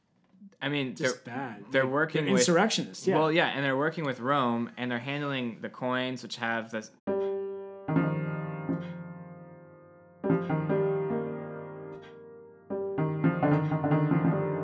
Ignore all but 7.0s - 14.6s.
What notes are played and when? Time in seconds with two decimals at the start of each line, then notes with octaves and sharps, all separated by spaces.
7.07 G3
7.88 D#3
7.96 F3
8.03 D#3
8.69 F3
10.24 G3
10.30 F3
10.49 D#3
10.69 G3
11.10 A#3
12.70 G3
12.98 D#3
13.24 F3
13.42 D3
13.51 D#3
13.71 D#3
13.84 D3
13.91 D#3
14.11 F3
14.24 F3
14.32 G3